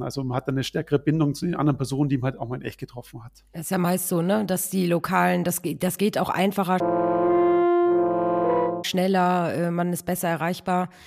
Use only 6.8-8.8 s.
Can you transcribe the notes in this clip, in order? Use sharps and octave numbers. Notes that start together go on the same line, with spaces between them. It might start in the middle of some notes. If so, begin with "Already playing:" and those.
Already playing: A2 F3
F4
A2 F3
B4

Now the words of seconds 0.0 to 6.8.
Also man hat dann eine stärkere Bindung zu den anderen Personen, die man halt auch mal in echt getroffen hat. Das ist ja meist so, ne, dass die lokalen, das geht, das geht auch einfacher,